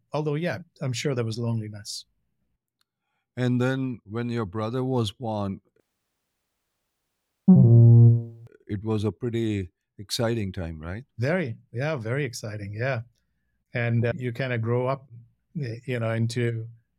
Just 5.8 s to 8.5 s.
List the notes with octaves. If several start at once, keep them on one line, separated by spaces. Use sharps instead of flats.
F#3
C3
A#2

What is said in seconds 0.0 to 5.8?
Although, yeah, I'm sure there was loneliness. And then when your brother was born,